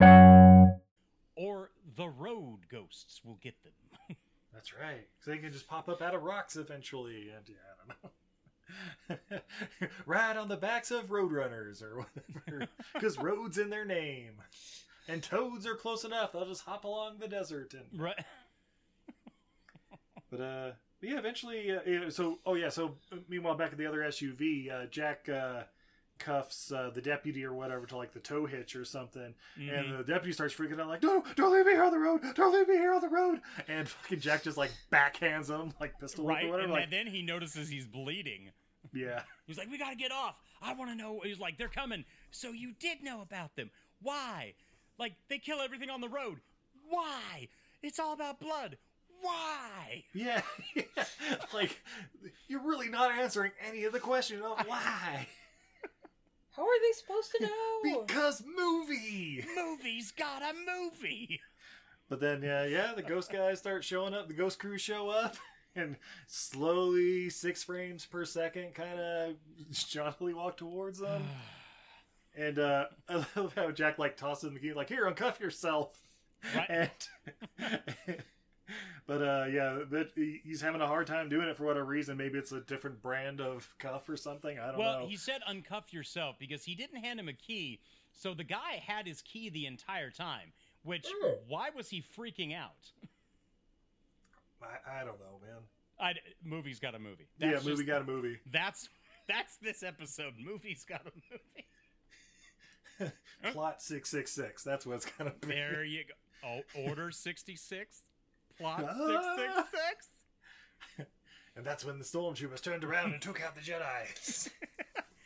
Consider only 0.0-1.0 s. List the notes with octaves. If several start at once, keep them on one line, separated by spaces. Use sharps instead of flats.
F#2 C#5 F#5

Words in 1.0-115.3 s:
or the road ghosts will get them. That's right. 'Cause they can just pop up out of rocks eventually, and yeah, I don't know. Ride on the backs of roadrunners or whatever, because roads in their name, and toads are close enough. They'll just hop along the desert. And right. but uh, but yeah, eventually. Uh, so oh yeah. So uh, meanwhile, back at the other SUV, uh, Jack uh, cuffs uh, the deputy or whatever to like the tow hitch or something, and the deputy starts freaking out like, "No, don't leave me here on the road! Don't leave me here on the road!" And fucking Jack just like backhands him like pistol Right. or whatever. And like, then he notices he's bleeding. yeah. He's like, we gotta get off. I wanna know. He's like, they're coming. So you did know about them. Why? Like, they kill everything on the road. Why? It's all about blood. Why? Yeah, like you're really not answering any of the question of why. How are they supposed to know? Because movie. Movie's got a movie. But then, yeah, yeah, the ghost guys start showing up. The ghost crew show up, and slowly, six frames per second, kind of jauntily walk towards them. And uh, I love how Jack like tosses the key, like, "Here, uncuff yourself." Right. And but uh, yeah, but he's having a hard time doing it for whatever reason. Maybe it's a different brand of cuff or something. I don't Well, know. Well, he said uncuff yourself because he didn't hand him a key. So the guy had his key the entire time. Which, why was he freaking out? I, I don't know, man. I, movie's got a movie. yeah, That's movie just- got a movie. That's that's this episode. Movie's got a movie. Plot six six six. That's what it's gonna be. There you go. Oh, Order 66, Plot Ah. 666. And that's when the stormtroopers turned around and took out the Jedi.